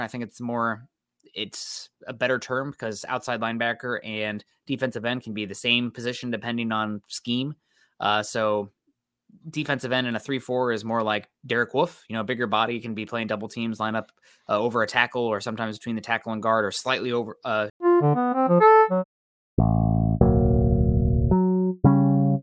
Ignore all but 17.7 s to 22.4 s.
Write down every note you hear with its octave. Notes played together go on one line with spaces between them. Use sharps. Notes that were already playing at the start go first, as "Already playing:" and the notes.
F4
D3
B3
C4
F3
A4
F#3
A1
D1 B1 F#3 A#3
F#3
C#3 G3 C#4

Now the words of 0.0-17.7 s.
I think it's more, it's a better term because outside linebacker and defensive end can be the same position depending on scheme. Uh, so defensive end in a three, four is more like Derek Wolfe. You know, a bigger body can be playing double teams, line up uh, over a tackle, or sometimes between the tackle and guard, or slightly over uh,